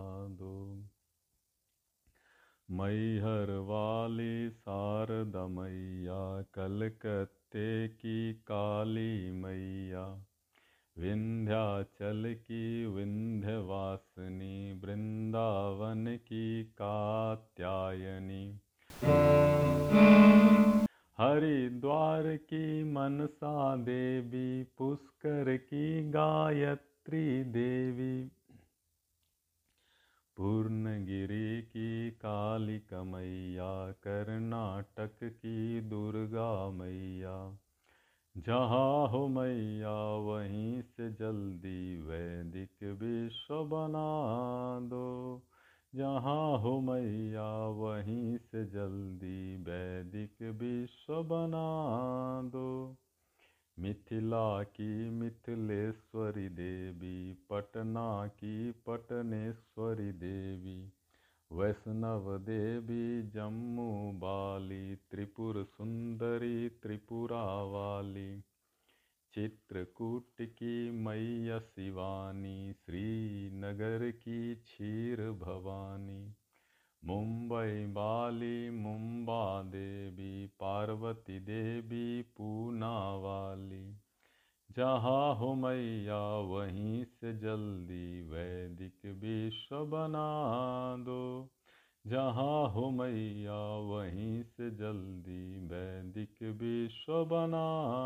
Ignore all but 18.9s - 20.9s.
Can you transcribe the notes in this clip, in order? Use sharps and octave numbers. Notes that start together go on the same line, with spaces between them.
F2 D3
G#3 A3 D4